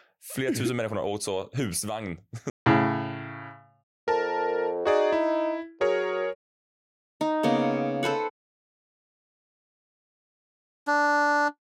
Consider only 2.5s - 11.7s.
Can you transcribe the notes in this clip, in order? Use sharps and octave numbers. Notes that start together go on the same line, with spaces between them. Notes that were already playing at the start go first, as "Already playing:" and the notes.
A2 C#3
F2 A#4 A5
D#4 F#4 G#4 D5
E4
F#3 G#4 A#4 C#5
D#4
C#3 A#3 B3
A4 B4 C5 F#5
D4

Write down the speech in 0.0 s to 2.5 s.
Flera tusen människor har åkt så husvagn.